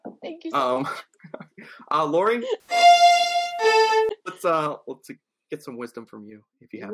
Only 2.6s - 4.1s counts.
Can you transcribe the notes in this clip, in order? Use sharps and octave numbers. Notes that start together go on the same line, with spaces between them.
F5
A4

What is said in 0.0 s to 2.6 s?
Thank you. So Um, uh, Lori,